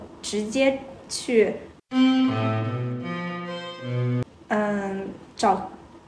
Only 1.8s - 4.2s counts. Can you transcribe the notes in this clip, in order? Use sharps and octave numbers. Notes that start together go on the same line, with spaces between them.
C4
A2
B2
F3
C5
B2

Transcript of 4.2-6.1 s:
嗯找